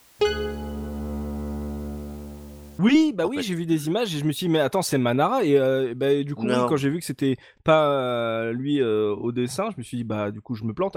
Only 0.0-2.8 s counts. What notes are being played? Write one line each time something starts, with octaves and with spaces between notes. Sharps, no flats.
D2 G#4 F#6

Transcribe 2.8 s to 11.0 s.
Oui, bah oui, j'ai vu des images et je me suis dit, mais attends, c'est Manara. Et euh, bah, du coup, Non. quand j'ai vu que c'était pas lui euh, au dessin, je me suis dit, bah du coup, je me plante.